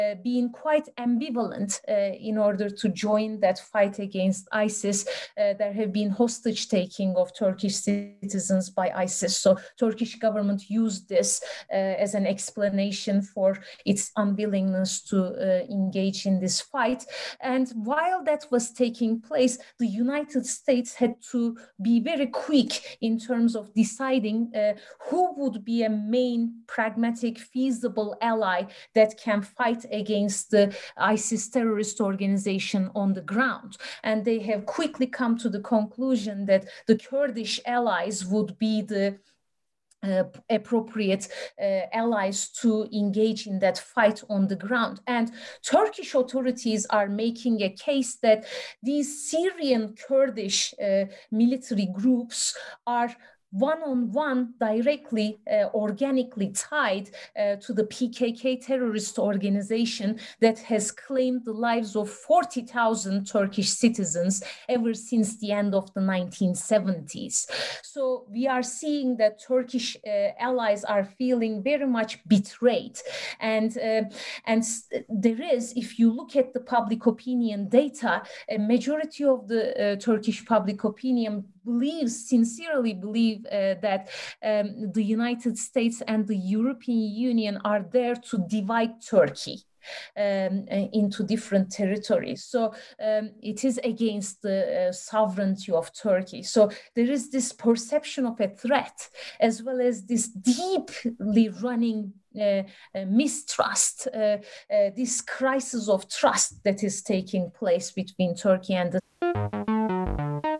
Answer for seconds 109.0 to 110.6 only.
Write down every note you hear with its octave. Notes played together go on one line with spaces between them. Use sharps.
F4
G#2
G#2
A3
F#3
G1
D3
D#4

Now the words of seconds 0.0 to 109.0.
been quite ambivalent in order to join that fight against ISIS. there have been hostage taking of Turkey Turkish citizens by ISIS. So Turkish government used this uh, as an explanation for its unwillingness to uh, engage in this fight. And while that was taking place, the United States had to be very quick in terms of deciding uh, who would be a main pragmatic, feasible ally that can fight against the ISIS terrorist organization on the ground. And they have quickly come to the conclusion that the Kurdish allies would be the uh, appropriate uh, allies to engage in that fight on the ground. And Turkish authorities are making a case that these Syrian Kurdish uh, military groups are one on one directly, uh, organically tied uh, to the PKK terrorist organization that has claimed the lives of 40,000 Turkish citizens ever since the end of the 1970s. So we are seeing that Turkish uh, allies are feeling very much betrayed. And, uh, and there is, if you look at the public opinion data, a majority of the uh, Turkish public opinion believes, sincerely believe uh, that um, the United States and the European Union are there to divide Turkey. Um, uh, into different territories. So um, it is against the uh, sovereignty of Turkey. So there is this perception of a threat, as well as this deeply running uh, uh, mistrust, uh, this crisis of trust that is taking place between Turkey and the